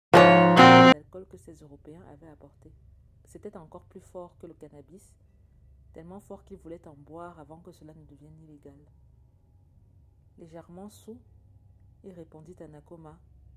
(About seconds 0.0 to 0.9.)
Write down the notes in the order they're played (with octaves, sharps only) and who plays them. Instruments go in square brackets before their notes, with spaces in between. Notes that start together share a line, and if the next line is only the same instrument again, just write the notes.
[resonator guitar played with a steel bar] G#2 G#4 C#5 [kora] F3
[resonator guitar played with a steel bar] A#2 F#4 [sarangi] C4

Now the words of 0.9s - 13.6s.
alcools que ces Européens avaient apportés. C'était encore plus fort que le cannabis, tellement fort qu'il voulait en boire avant que cela ne devienne illégal. Légèrement sous, il répondit à Nakoma,